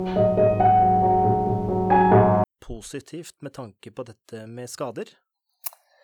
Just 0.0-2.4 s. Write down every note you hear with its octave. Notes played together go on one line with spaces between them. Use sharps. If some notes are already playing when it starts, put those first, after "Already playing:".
Already playing: F#3
G#2 D#5
G#2 D#5
G#2 F#5
F#3
F#3
G#2
G#2
F#3
F#3 G#5
G#2